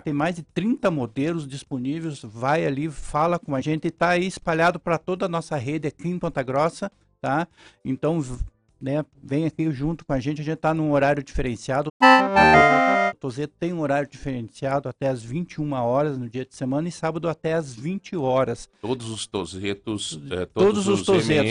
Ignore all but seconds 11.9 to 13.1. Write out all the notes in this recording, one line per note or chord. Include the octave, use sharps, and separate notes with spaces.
C4 A5 B5
G3
D#2 G5 A5
D3 D#5 F5
C4
G3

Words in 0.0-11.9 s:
Tem mais de 30 modelos disponíveis. Vai ali, fala com a gente. Está aí espalhado para toda a nossa rede aqui em Ponta Grossa, tá? Então, né, vem aqui junto com a gente. A gente está num horário diferenciado.